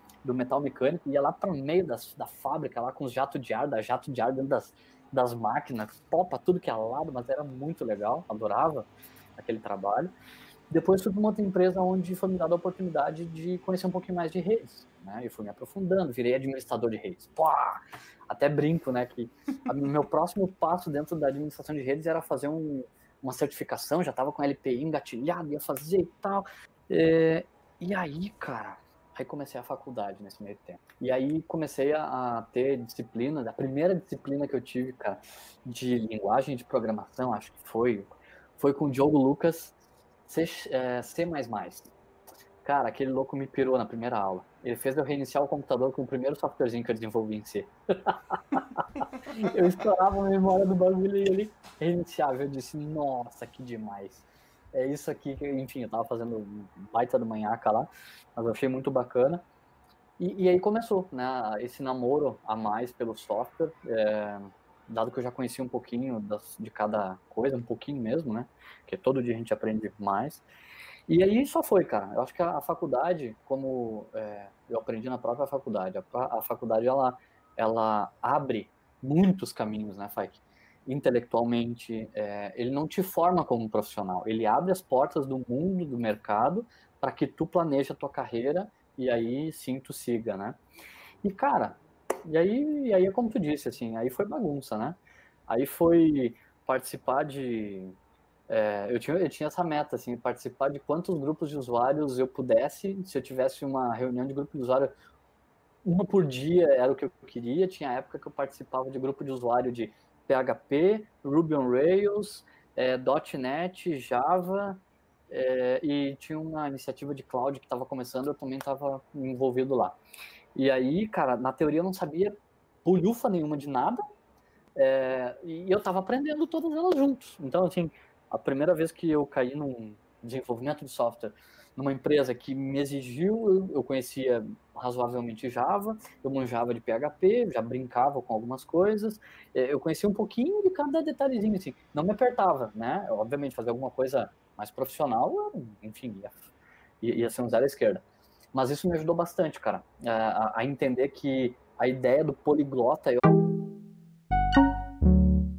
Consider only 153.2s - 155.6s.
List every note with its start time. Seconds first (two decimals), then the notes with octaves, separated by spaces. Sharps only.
153.23 E3 G#3 G4
154.30 G1 F#5
154.53 C#4 A#5 F#6
155.01 D2 F#3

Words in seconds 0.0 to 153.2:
do metal mecânico, ia lá para o meio das, da fábrica, lá com os jatos de ar, da jato de ar dentro das, das máquinas, topa tudo que é lado, mas era muito legal, adorava aquele trabalho. Depois fui para uma outra empresa onde foi me dada a oportunidade de conhecer um pouquinho mais de redes, né? Eu fui me aprofundando, virei administrador de redes. Pô, até brinco, né, que o meu próximo passo dentro da administração de redes era fazer um, uma certificação, já estava com LPI engatilhado, ia fazer e tal. É, e aí, cara, aí comecei a faculdade nesse meio tempo. E aí comecei a, a, ter disciplina, a primeira disciplina que eu tive, cara, de linguagem de programação, acho que foi, foi com o Diogo Lucas, C, é, C++. Cara, aquele louco me pirou na primeira aula. Ele fez eu reiniciar o computador com o primeiro softwarezinho que eu desenvolvi em C. eu estourava a memória do bagulho e ele reiniciava. Eu disse, nossa, que demais. É isso aqui que, enfim, eu tava fazendo baita do manhaca lá, mas eu achei muito bacana. E, e, aí começou, né, esse namoro a mais pelo software, é, dado que eu já conhecia um pouquinho das, de cada coisa, um pouquinho mesmo, né, que todo dia a gente aprende mais. E aí só foi, cara. Eu acho que a, a faculdade, como é, eu aprendi na própria faculdade, a, a, faculdade ela, ela abre muitos caminhos, né, Faik? Intelectualmente, é, ele não te forma como profissional, ele abre as portas do mundo, do mercado, para que tu planeje a tua carreira e aí sim tu siga, né? E cara, e aí, e aí é como tu disse, assim, aí foi bagunça, né? Aí foi participar de é, eu, tinha, eu tinha essa meta, assim, participar de quantos grupos de usuários eu pudesse, se eu tivesse uma reunião de grupo de usuário, uma por dia era o que eu queria, tinha época que eu participava de grupo de usuário de PHP, Ruby on Rails, é, .NET, Java, é, e tinha uma iniciativa de cloud que estava começando, eu também estava envolvido lá. E aí, cara, na teoria eu não sabia bolhufa nenhuma de nada, é, e eu estava aprendendo todas elas juntos. Então, assim, a primeira vez que eu caí num desenvolvimento de software numa empresa que me exigiu, eu, conhecia razoavelmente Java, eu manjava de PHP, já brincava com algumas coisas, é, eu conhecia um pouquinho de cada detalhezinho, assim, não me apertava, né? obviamente, fazer alguma coisa mais profissional, enfim, ia, ia ser um zero à esquerda. Mas isso me ajudou bastante, cara, a, a entender que a ideia do poliglota eu